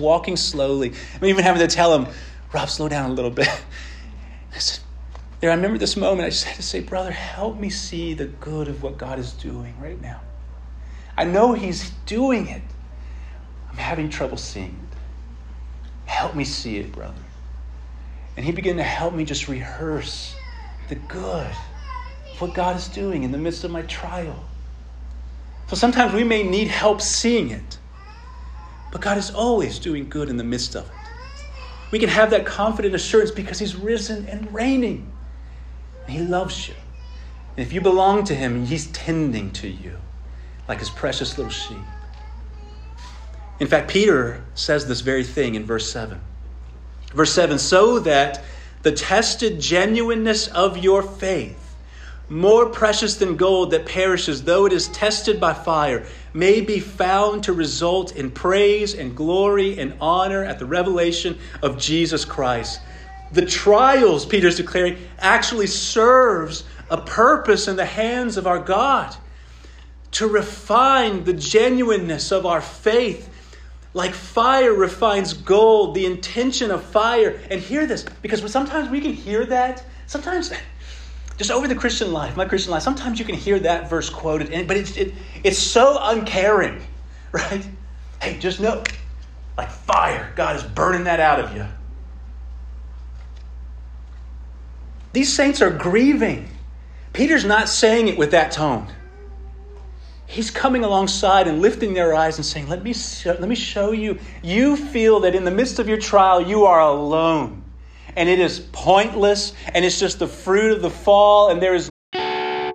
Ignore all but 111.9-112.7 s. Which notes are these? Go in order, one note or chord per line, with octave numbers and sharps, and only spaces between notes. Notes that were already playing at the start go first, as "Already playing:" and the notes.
F#4 A4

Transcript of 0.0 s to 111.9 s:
walking slowly. I'm even having to tell him, Rob, slow down a little bit. I said, there, I remember this moment. I just had to say, Brother, help me see the good of what God is doing right now. I know He's doing it. I'm having trouble seeing it. Help me see it, brother. And he began to help me just rehearse the good of what God is doing in the midst of my trial. So sometimes we may need help seeing it, but God is always doing good in the midst of it. We can have that confident assurance because He's risen and reigning. And He loves you. And if you belong to Him, He's tending to you like His precious little sheep. In fact, Peter says this very thing in verse 7. Verse 7 so that the tested genuineness of your faith, more precious than gold that perishes, though it is tested by fire, may be found to result in praise and glory and honor at the revelation of Jesus Christ. The trials, Peter's declaring, actually serves a purpose in the hands of our God to refine the genuineness of our faith like fire refines gold, the intention of fire. And hear this, because sometimes we can hear that. Sometimes, just over the Christian life, my Christian life, sometimes you can hear that verse quoted, but it's, it, it's so uncaring, right? Hey, just know, like fire, God is burning that out of you. These saints are grieving. Peter's not saying it with that tone. He's coming alongside and lifting their eyes and saying, let me, show, let me show you. You feel that in the midst of your trial, you are alone. And it is pointless, and it's just the fruit of the fall, and there is